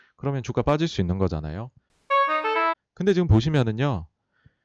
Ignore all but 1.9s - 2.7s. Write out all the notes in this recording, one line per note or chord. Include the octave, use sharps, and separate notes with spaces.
C#5
D#4
A4
E4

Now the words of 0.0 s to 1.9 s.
그러면 주가 빠질 수 있는 거잖아요.